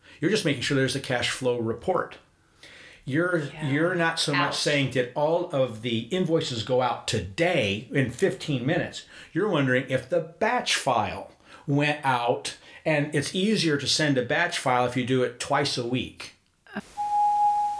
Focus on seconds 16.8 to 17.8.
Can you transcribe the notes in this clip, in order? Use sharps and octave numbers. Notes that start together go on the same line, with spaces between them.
G#5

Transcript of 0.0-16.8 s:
you're just making sure there's a cash flow report you're you're not so much saying did all of the invoices go out today in 15 minutes. You're wondering if the batch file went out and it's easier to send a batch file if you do it twice a week.